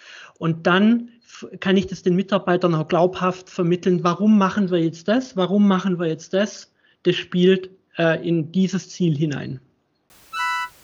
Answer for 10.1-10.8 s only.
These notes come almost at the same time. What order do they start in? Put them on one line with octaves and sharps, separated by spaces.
E6 F#6 B5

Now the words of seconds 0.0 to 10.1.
Und dann kann ich das den Mitarbeitern auch glaubhaft vermitteln, warum machen wir jetzt das, warum machen wir jetzt das. Das spielt äh, in dieses Ziel hinein.